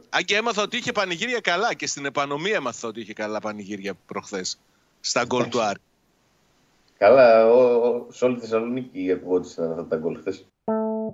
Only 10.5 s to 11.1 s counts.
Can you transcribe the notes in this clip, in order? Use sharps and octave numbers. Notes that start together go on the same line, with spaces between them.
A3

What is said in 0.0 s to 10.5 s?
Αν και έμαθα ότι είχε πανηγύρια καλά και στην επανομή έμαθα ότι είχε καλά πανηγύρια προχθές. Στα γκολ του Άρη. Καλά, ο, ο, σε όλη τη Θεσσαλονίκη ακουγόντουσαν αυτά τα γκολ χθες.